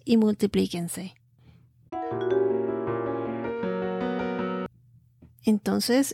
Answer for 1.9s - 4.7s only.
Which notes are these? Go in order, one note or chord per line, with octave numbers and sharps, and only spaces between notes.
E4 F#5
A#4
A#2 G4
F#4
C#4 G4
A#3
E4
A#2
C#4
A#3
A#4
F#3
F#4
B3
A#4
F#3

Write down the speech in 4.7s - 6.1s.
Entonces,